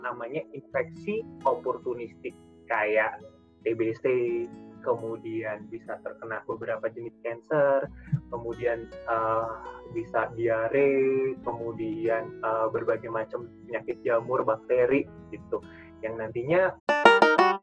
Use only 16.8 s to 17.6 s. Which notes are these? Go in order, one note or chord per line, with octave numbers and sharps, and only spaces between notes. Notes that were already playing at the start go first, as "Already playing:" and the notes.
D4
G3 A#4
D#4 A#4
G3 F#4